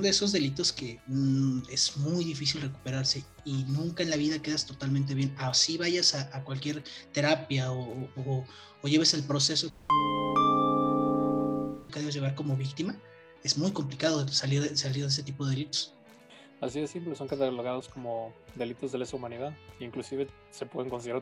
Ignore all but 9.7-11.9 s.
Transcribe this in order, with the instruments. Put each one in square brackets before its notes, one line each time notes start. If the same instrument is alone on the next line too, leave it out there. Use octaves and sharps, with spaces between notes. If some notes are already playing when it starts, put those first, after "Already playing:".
[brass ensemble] D3 G#3 C4 [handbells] C6
[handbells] D6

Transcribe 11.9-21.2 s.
que debes llevar como víctima, es muy complicado salir de ese tipo de delitos. Así de simple, son catalogados como delitos de lesa humanidad. Inclusive se pueden considerar